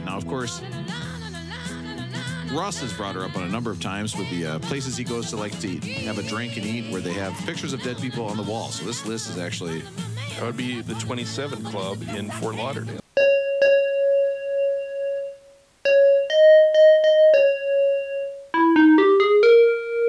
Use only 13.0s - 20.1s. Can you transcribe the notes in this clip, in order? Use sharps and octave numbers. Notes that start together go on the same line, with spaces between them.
C#5
C#5
C#5
D#5
D#5
D#5
C#5
E4
D#4
G4
G#4
A#4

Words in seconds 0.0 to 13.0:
Now, of course, Russ has brought her up on a number of times with the uh, places he goes to like to eat, have a drink and eat, where they have pictures of dead people on the wall. So this list is actually That would be the 27 Club in Fort Lauderdale.